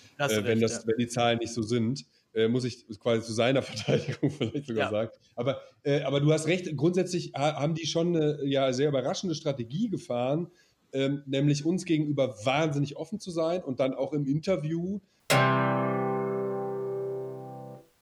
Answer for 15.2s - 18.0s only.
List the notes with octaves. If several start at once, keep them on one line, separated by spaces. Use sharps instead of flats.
C3 E3 G3